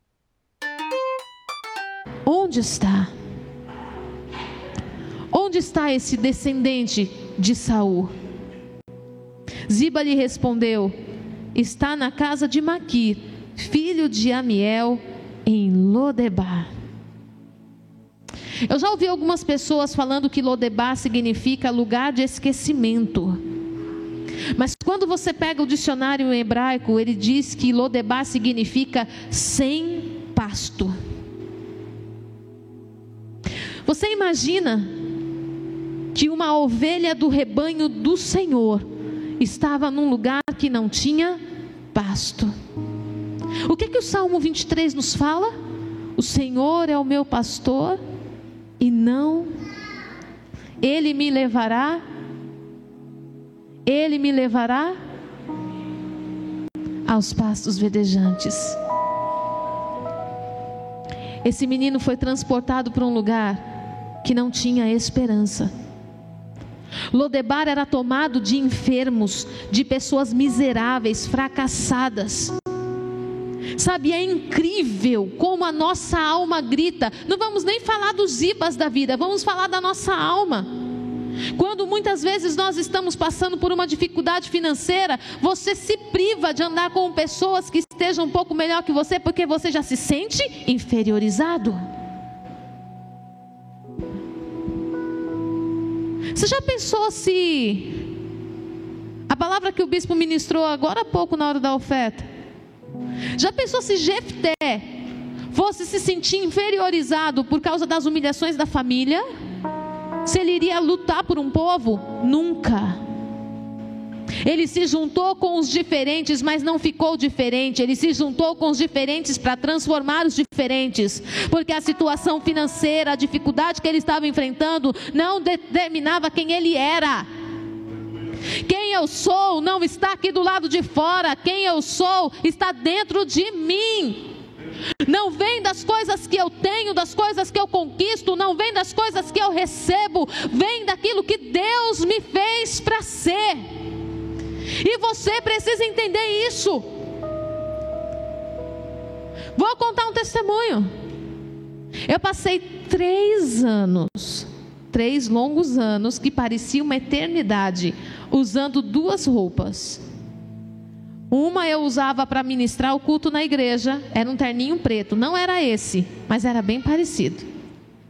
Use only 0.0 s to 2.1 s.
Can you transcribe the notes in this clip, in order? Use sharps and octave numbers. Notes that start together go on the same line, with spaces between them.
D4
D#4
C5
B5
D6
A4
G4